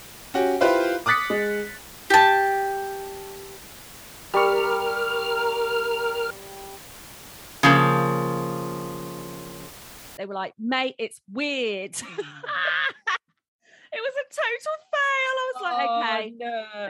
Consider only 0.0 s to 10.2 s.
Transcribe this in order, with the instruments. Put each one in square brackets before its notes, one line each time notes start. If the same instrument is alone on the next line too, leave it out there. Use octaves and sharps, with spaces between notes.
[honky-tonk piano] C#4 F#4 G4
E4 F4 G4 B4 C5 F5
D6 D#6 F#6 A6 B6 C#7
G#3
[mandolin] G4 A5
[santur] G3 C#6 [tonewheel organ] A#4 F6
[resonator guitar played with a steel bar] C#3 F3 A#3